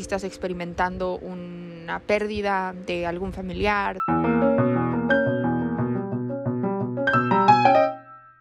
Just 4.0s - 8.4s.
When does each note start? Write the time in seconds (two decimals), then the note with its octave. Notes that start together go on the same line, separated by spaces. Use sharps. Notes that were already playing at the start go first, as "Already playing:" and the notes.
Already playing: E6
4.08 E2
4.24 A#3
4.42 C#4
4.58 B2
4.76 E2
4.93 A#3
5.09 C#4 G6
5.26 B2
5.44 E2
5.61 A#3
5.78 B2
5.95 G3
6.12 B2
6.29 C#4
6.46 B2
6.63 G3
6.80 B2
6.97 C#4
7.07 G6
7.13 B2 E6
7.31 G3 A#5
7.48 B2 G#5
7.65 C#4 G5
7.75 D#5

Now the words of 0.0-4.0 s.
estás experimentando pérdida de algún familiar,